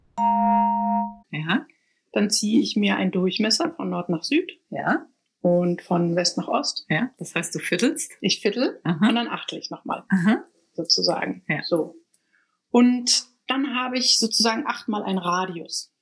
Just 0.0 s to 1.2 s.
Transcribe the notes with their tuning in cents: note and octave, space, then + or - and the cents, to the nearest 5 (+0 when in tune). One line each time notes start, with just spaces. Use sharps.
G#3 +0 F5 +0 A#5 +0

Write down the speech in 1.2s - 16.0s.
Ja. Dann ziehe ich mir einen Durchmesser von Nord nach Süd. Ja. Und von West nach Ost. Ja. Das heißt, du viertelst? Ich viertel Aha. und dann achtel ich nochmal. Sozusagen. Ja. So. Und dann habe ich sozusagen achtmal einen Radius.